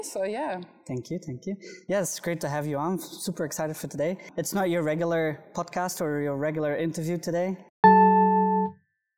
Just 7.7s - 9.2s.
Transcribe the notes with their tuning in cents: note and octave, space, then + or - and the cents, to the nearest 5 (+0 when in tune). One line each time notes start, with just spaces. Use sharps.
F#3 +45 A4 -40 A5 +0